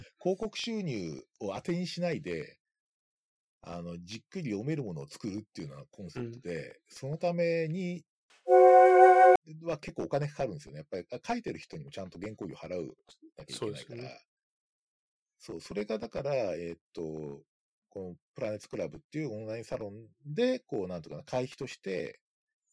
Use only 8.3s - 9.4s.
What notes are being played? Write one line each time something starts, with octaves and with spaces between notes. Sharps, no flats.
F#4 C5 F#5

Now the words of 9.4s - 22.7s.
は結構お金かかるんですよね。やっぱりあ書いてる人にもちゃんと原稿料払うなきゃいけないから。そうそれがだから、えーっと、このプラネッツクラブっていうオンラインサロンで、こう、なんとかな、会費として